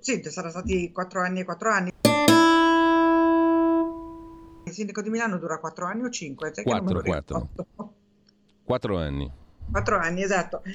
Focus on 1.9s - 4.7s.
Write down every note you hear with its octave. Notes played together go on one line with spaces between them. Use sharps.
D4
E4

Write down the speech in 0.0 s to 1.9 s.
Sì, saranno stati quattro anni e quattro anni.